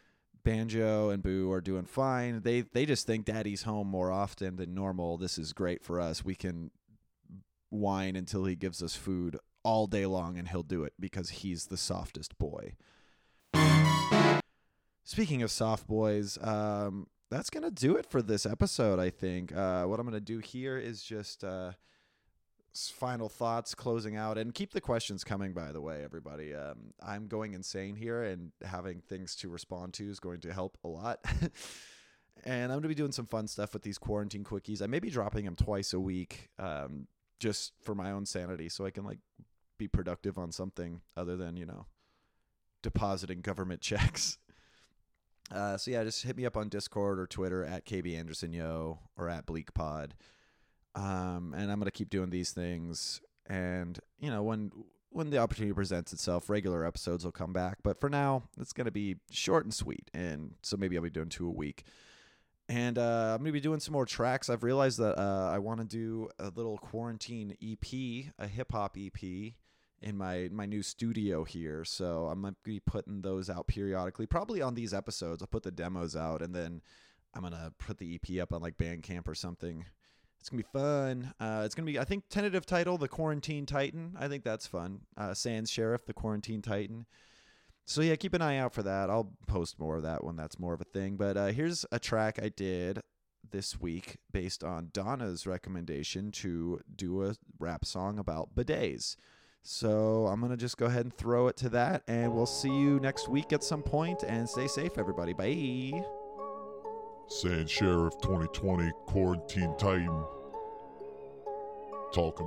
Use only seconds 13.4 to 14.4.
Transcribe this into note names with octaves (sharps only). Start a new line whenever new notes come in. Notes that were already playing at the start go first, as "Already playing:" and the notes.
F#2 D#3 C6 C#6 A6 C7
B5 C#6
D3 F3 G#3 E4 F#4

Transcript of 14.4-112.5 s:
Speaking of soft boys, um, that's going to do it for this episode, I think. Uh, what I'm going to do here is just uh, final thoughts closing out and keep the questions coming, by the way, everybody. Um, I'm going insane here and having things to respond to is going to help a lot. and I'm going to be doing some fun stuff with these quarantine quickies. I may be dropping them twice a week um, just for my own sanity so I can like be productive on something other than you know depositing government checks. Uh, so yeah, just hit me up on Discord or Twitter at KB Anderson Yo or at Bleak Pod. Um, and I'm gonna keep doing these things. And you know when when the opportunity presents itself, regular episodes will come back. But for now, it's gonna be short and sweet. And so maybe I'll be doing two a week. And uh, I'm gonna be doing some more tracks. I've realized that uh, I want to do a little quarantine EP, a hip hop EP in my my new studio here. So I'm gonna be putting those out periodically, probably on these episodes. I'll put the demos out, and then I'm gonna put the EP up on like Bandcamp or something. It's gonna be fun. Uh, it's gonna be, I think, tentative title, the Quarantine Titan. I think that's fun. Uh, Sans Sheriff, the Quarantine Titan. So yeah, keep an eye out for that. I'll post more of that when that's more of a thing. But uh, here's a track I did this week based on Donna's recommendation to do a rap song about bidets. So I'm going to just go ahead and throw it to that. And we'll see you next week at some point. And stay safe, everybody. Bye. Sans Sheriff 2020 Quarantine Titan. Talking